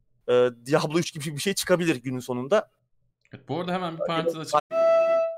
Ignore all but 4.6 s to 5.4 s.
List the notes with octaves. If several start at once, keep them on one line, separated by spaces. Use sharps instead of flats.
E5